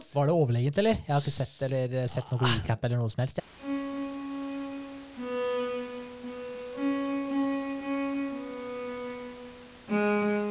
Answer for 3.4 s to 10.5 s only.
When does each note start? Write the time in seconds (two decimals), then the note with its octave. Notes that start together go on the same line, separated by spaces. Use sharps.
3.61 C#4
4.13 C#4
5.18 B3
6.23 B3
6.75 C#4
7.27 C#4
7.80 C#4
8.32 B3
9.89 G#3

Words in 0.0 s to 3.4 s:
Altså. Var det overlegent, eller? Jeg har ikke sett, eller, sett noe recap eller noe som helst.